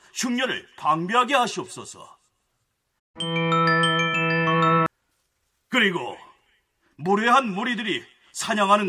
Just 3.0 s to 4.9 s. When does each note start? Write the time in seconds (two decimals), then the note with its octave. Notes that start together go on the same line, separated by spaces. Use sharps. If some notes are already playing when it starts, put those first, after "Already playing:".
3.20 E3 G7
3.36 D7
3.52 E6
3.67 A6
3.83 G7
3.99 D7
4.14 E3 E7
4.30 A6
4.47 C#6
4.62 E6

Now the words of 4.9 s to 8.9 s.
그리고 무례한 무리들이 사냥하는